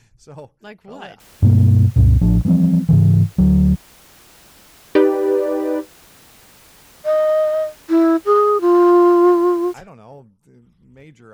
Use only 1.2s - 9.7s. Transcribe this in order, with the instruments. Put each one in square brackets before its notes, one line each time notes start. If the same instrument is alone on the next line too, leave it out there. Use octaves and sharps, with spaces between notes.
[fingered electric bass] G2 B2 A#3
C2 F#2 A#2
A1 F3 D4
E3 F3 G3 C4
G#2 C#3 E3
D2 F#3
[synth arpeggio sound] D#4 G4 B4 D5
[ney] D#5
E4
G#4
F4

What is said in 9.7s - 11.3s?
I don't know. uh, Major.